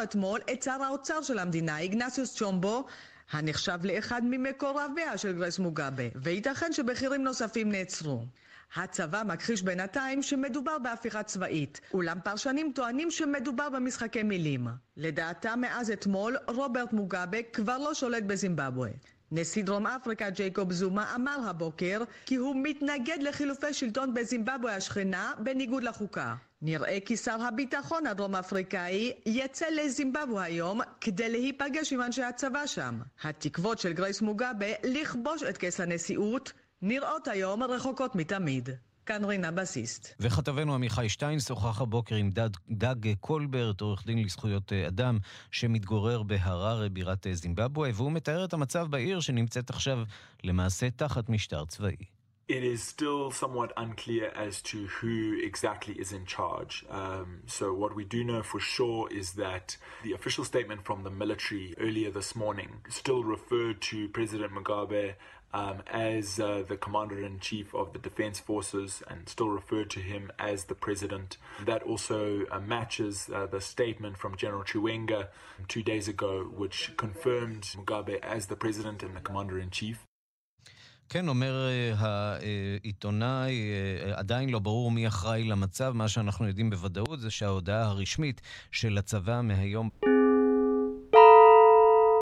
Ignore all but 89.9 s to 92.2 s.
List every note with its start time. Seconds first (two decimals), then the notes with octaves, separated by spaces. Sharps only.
90.03 C4 G#4
91.13 A4 F5 A#5 B5